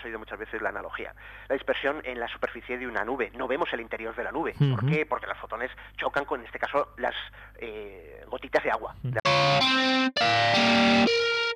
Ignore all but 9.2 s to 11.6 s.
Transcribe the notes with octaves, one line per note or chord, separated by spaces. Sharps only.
F4 C#5
C4
D5 F5
G3 A#3
A#4